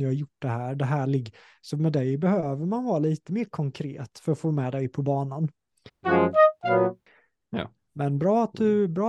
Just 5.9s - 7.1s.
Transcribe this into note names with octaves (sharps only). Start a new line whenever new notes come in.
F#2 F3 G#3 F#4
D#5
A#2 F#3 B3 F5